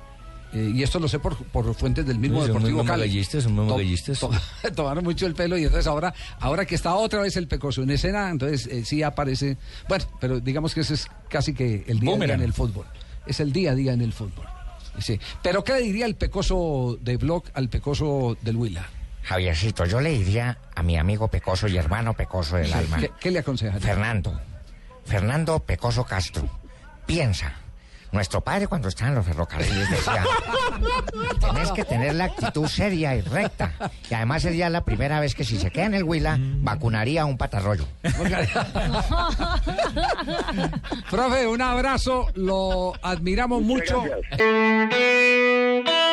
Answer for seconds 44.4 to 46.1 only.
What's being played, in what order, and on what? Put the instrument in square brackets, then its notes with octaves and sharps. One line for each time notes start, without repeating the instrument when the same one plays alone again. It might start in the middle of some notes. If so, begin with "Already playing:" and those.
Already playing: [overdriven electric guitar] A3
B3
E4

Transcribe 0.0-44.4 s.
Eh, y esto lo sé por, por fuentes del mismo Sí, Deportivo Cali. son muy To- to- tomaron mucho el pelo y entonces ahora, ahora que está otra vez el pecoso en escena, entonces eh, sí aparece. Bueno, pero digamos que ese es casi que el día a día en el fútbol. Es el día a día en el fútbol. Sí. Pero ¿qué le diría el pecoso de Block al pecoso del Huila? Javiercito, yo le diría a mi amigo Pecoso y hermano Pecoso del Sí, alma. ¿Qué, qué le aconseja? Fernando, Fernando Pecoso Castro, piensa. Nuestro padre cuando estaba en los ferrocarriles decía, tenés que tener la actitud seria y recta. Y además sería la primera vez que si se queda en el Huila, vacunaría a un patarroyo. Profe, un abrazo, lo admiramos Muchas mucho. gracias.